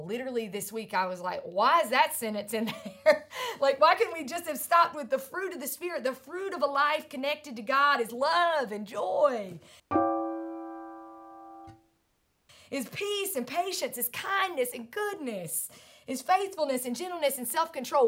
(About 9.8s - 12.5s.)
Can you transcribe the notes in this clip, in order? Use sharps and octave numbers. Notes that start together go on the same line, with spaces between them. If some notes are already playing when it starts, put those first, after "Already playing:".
E4 C#5 F5 G5 D6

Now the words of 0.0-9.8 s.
Literally, this week I was like, why is that sentence in there? like, why can't we just have stopped with the fruit of the Spirit? The fruit of a life connected to God is love and joy,